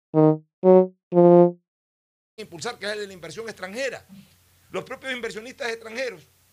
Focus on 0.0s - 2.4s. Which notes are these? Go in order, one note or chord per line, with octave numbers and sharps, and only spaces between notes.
D#3
F#3
F3